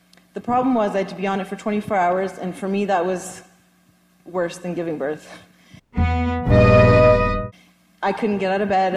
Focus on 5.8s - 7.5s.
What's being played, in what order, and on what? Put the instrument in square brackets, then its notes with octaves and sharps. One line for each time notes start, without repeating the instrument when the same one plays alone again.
[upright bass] E2 E3 [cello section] B3
[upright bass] D#1 B3 [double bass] A#1 G2 [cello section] B4 D#5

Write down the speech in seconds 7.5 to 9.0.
I couldn't get out of bed.